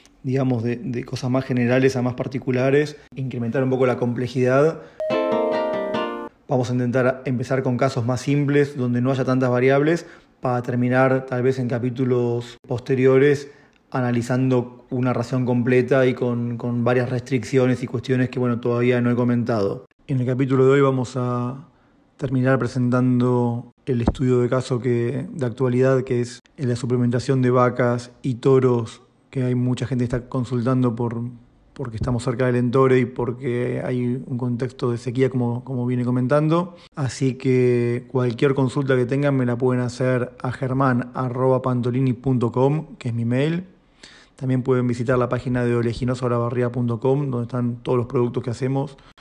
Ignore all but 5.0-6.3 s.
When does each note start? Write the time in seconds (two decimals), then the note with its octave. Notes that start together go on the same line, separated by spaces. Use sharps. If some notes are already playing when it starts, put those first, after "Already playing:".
Already playing: D#5
5.10 C4 E4 A4
5.32 A#3
5.52 D4 G4 A#4
5.73 G3
5.94 A#3 D4 F4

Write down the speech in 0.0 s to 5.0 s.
digamos, de, cosas más generales a más particulares, incrementar un poco la complejidad.